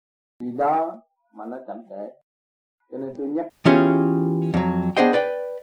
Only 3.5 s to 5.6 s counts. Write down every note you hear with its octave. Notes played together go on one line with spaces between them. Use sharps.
E3 B3 C#4 F4 G4 G#4
F2 F#3
B3 D4 G#4 C5 D#5 G5
B4 D5 G5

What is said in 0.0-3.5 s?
Vì đó mà nó chậm trễ. Cho nên tôi nhắc